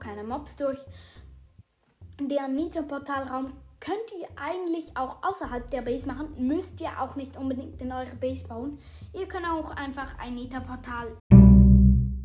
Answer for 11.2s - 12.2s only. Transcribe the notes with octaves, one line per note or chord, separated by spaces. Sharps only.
C2 B2 G3